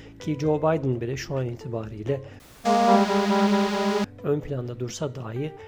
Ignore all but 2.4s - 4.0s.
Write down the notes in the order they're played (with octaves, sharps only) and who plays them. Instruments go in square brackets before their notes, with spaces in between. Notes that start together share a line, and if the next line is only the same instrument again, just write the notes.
[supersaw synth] G#3 [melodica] A#3
[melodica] G3
G3
G3
G3
G3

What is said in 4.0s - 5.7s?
ön planda dursa dahi